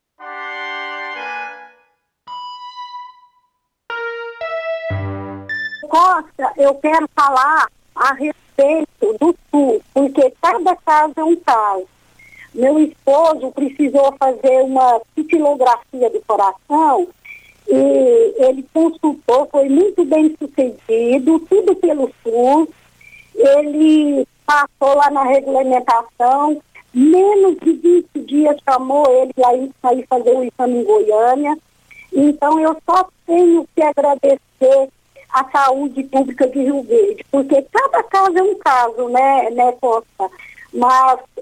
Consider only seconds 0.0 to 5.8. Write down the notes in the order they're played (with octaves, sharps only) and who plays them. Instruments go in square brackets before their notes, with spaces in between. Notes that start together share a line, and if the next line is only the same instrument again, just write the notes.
[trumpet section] D4 G4 D5 F#5 C6
A#3 D4 B4 G#5
[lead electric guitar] B5
[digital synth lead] A#4
E5
G2
A6